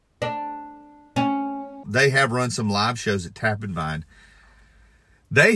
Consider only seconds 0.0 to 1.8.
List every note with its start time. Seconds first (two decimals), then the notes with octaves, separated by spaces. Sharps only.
0.22 D4
1.16 C#4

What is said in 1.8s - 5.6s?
they have run some live shows at Tap and Vine. They